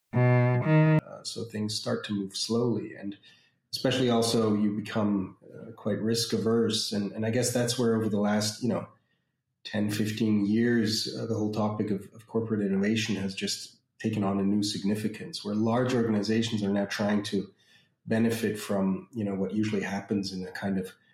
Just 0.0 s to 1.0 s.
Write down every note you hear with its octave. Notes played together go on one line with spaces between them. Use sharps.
B2
D#3